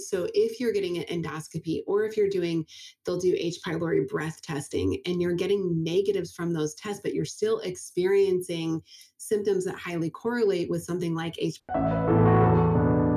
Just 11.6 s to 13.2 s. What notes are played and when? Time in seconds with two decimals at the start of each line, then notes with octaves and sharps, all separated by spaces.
11.69 F#5
11.74 A1 E5
11.91 B4
12.07 A2 E3 B3 A4
12.25 F#4
12.42 E2 A4
12.75 B2 B3 D4